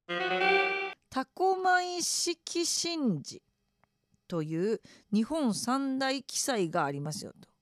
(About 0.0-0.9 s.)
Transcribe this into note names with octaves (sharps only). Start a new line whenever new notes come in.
F3
F#4
F#3
G4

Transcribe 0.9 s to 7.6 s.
タコ米式神事という日本三大記載がありますよと。